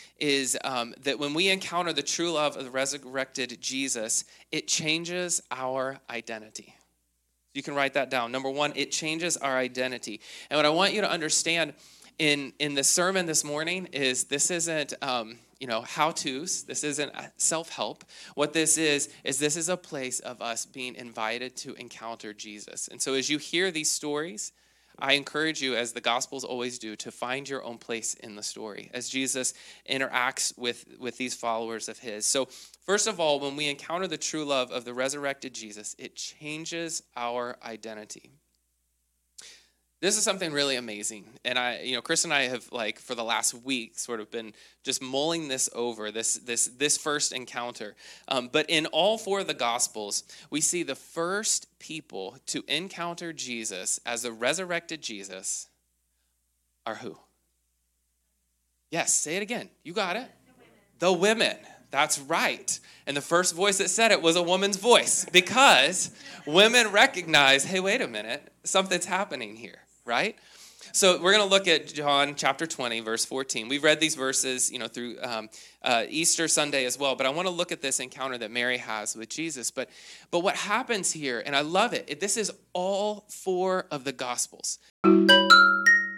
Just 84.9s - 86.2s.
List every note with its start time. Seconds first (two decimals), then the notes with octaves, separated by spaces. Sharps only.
85.04 G3 E4 F#4
85.29 C#5 B5 G6 F#7
85.50 E6 F6
85.86 A#6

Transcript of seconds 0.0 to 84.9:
is um, that when we encounter the true love of the resurrected Jesus, it changes our identity. You can write that down. Number one, it changes our identity. And what I want you to understand in in the sermon this morning is this isn't um, you know how tos. This isn't self help. What this is is this is a place of us being invited to encounter Jesus. And so as you hear these stories I encourage you, as the Gospels always do, to find your own place in the story as Jesus interacts with, with these followers of his. So, first of all, when we encounter the true love of the resurrected Jesus, it changes our identity this is something really amazing. And i you know chris and i have like for the last week sort of been just mulling this over this this this first encounter. Um, but in all four of the gospels we see the first people to encounter jesus as the resurrected jesus are who? Yes say it again. You got it? The women, the women. That's right. And the first voice that said it was a woman's voice because women recognize hey, wait a minute, something's happening here right? So we're going to look at John chapter 20, verse 14. We've read these verses, you know, through um, uh, Easter Sunday as well. But I want to look at this encounter that Mary has with Jesus. But but what happens here, and I love it. it this is all four of the Gospels.